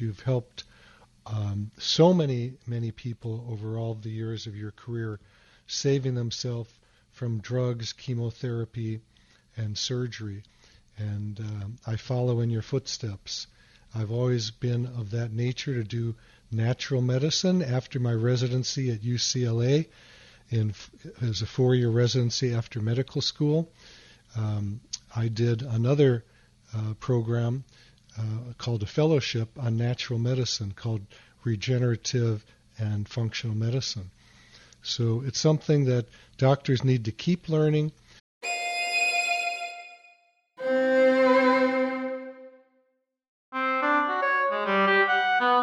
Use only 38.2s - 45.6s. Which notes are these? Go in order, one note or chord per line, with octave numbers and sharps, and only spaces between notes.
F5 D#7
C4 C5
C4
D4
F#4
C#5
G#3
G3
G4
F#5
B3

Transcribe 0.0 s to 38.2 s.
You've helped um, so many, many people over all the years of your career, saving themselves from drugs, chemotherapy, and surgery. And um, I follow in your footsteps. I've always been of that nature to do natural medicine after my residency at UCLA. In as a four-year residency after medical school, um, I did another uh, program uh, called a fellowship on natural medicine called regenerative and functional medicine. So it's something that doctors need to keep learning.